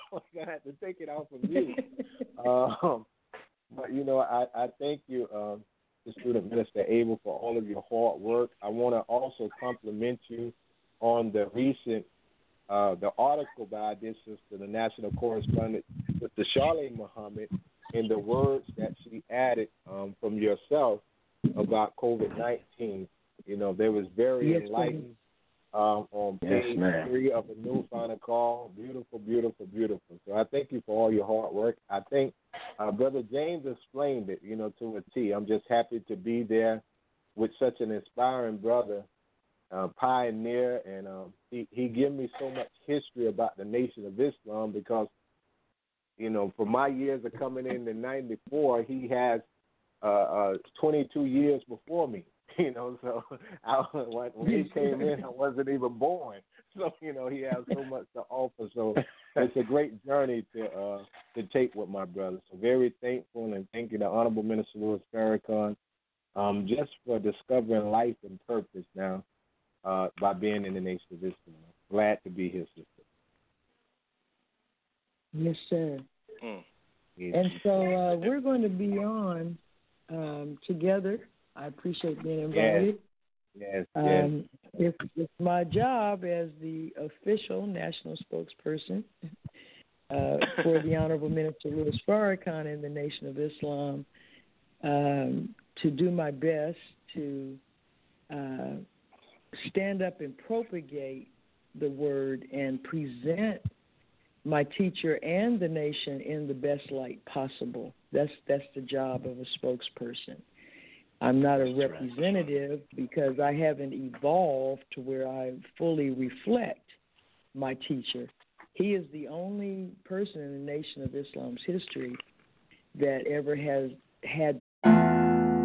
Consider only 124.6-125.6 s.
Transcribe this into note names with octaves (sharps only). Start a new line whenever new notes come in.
E2 A3 F4 F#5